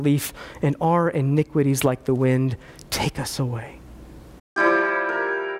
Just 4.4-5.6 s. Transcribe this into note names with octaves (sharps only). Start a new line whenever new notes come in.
F3 G3 E4 G4
A#4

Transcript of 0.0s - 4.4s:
leaf, and our iniquities like the wind take us away.